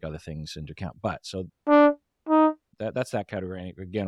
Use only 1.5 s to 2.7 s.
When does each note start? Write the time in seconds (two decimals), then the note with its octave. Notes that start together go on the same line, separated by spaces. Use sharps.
1.69 D4
2.29 D#4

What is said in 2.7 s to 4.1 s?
that, that's that category. Again,